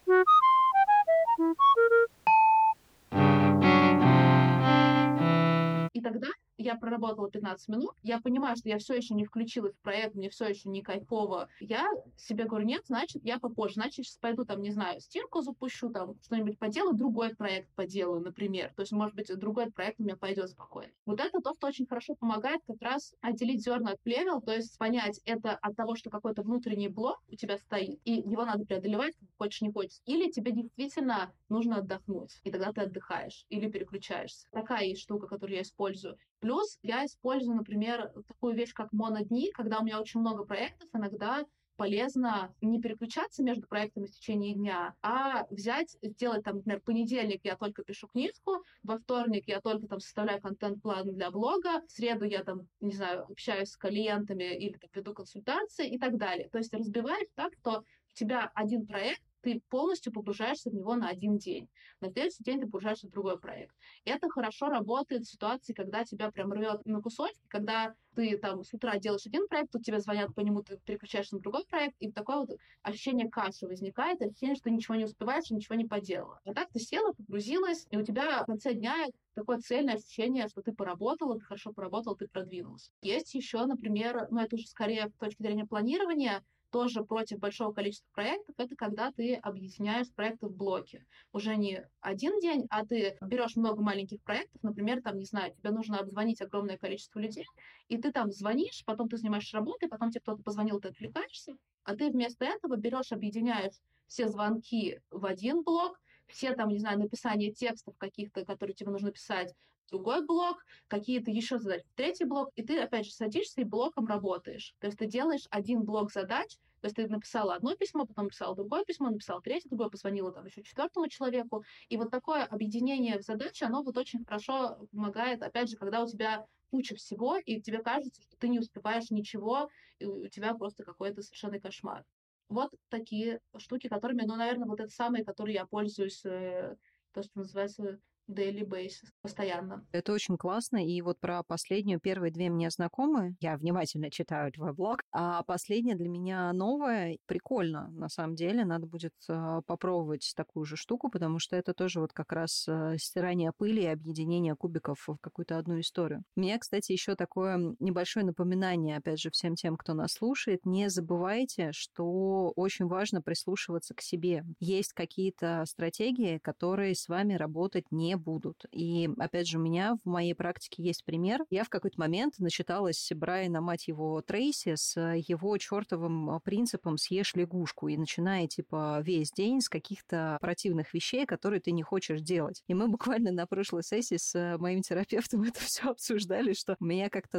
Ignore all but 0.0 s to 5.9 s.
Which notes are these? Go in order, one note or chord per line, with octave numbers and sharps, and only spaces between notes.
F#4
D#6
C6
G5
G#5
E5
A#5
E4
C#6
A#4
A#4
A5
G2 C#3
F#3 C#4 D4
C3 F3
C4 D4
E3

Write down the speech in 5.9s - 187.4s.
И тогда я проработала 15 минут, я понимаю, что я все еще не включилась в проект, мне все еще не кайфово. Я себе говорю, нет, значит, я попозже. Значит, сейчас пойду там, не знаю, стирку запущу, там что-нибудь поделаю, другой проект поделаю, например. То есть, может быть, другой проект у меня пойдет спокойно. Вот это то, что очень хорошо помогает как раз отделить зерна от плевел, то есть понять, это от того, что какой-то внутренний блок у тебя стоит, и его надо преодолевать, хочешь не хочешь. Или тебе действительно нужно отдохнуть, и тогда ты отдыхаешь или переключаешься. Такая есть штука, которую я использую. Плюс я использую, например, такую вещь, как монодни, когда у меня очень много проектов, иногда полезно не переключаться между проектами в течение дня, а взять, сделать там, например, понедельник я только пишу книжку, во вторник я только там составляю контент-план для блога, в среду я там, не знаю, общаюсь с клиентами или там, веду консультации и так далее. То есть разбиваешь так, что у тебя один проект ты полностью погружаешься в него на один день. На следующий день ты погружаешься в другой проект. Это хорошо работает в ситуации, когда тебя прям рвет на кусочки, когда ты там с утра делаешь один проект, тут тебе звонят по нему, ты переключаешься на другой проект, и такое вот ощущение каши возникает, ощущение, что ты ничего не успеваешь, ничего не поделала. А так ты села, погрузилась, и у тебя в конце дня такое цельное ощущение, что ты поработала, ты хорошо поработала, ты продвинулась. Есть еще, например, ну это уже скорее с точки зрения планирования, тоже против большого количества проектов, это когда ты объединяешь проекты в блоки. Уже не один день, а ты берешь много маленьких проектов, например, там, не знаю, тебе нужно обзвонить огромное количество людей, и ты там звонишь, потом ты занимаешься работой, потом тебе кто-то позвонил, ты отвлекаешься, а ты вместо этого берешь, объединяешь все звонки в один блок, все там, не знаю, написание текстов каких-то, которые тебе нужно писать, другой блок, какие-то еще задачи третий блок, и ты, опять же, садишься и блоком работаешь. То есть ты делаешь один блок задач, то есть ты написала одно письмо, потом написала другое письмо, написала третье, другое, позвонила там еще четвертому человеку. И вот такое объединение в задачи, оно вот очень хорошо помогает, опять же, когда у тебя куча всего, и тебе кажется, что ты не успеваешь ничего, и у тебя просто какой-то совершенный кошмар. Вот такие штуки, которыми, ну, наверное, вот это самые, которые я пользуюсь, э, то, что называется daily basis, постоянно. Это очень классно. И вот про последнюю, первые две мне знакомы. Я внимательно читаю твой блог. А последняя для меня новая. Прикольно, на самом деле. Надо будет э, попробовать такую же штуку, потому что это тоже вот как раз э, стирание пыли и объединение кубиков в какую-то одну историю. У меня, кстати, еще такое небольшое напоминание, опять же, всем тем, кто нас слушает. Не забывайте, что очень важно прислушиваться к себе. Есть какие-то стратегии, которые с вами работать не будут. И, опять же, у меня в моей практике есть пример. Я в какой-то момент начиталась Брайана, мать его, Трейси с его чертовым принципом «съешь лягушку» и начиная, типа, весь день с каких-то противных вещей, которые ты не хочешь делать. И мы буквально на прошлой сессии с моим терапевтом это все обсуждали, что меня как-то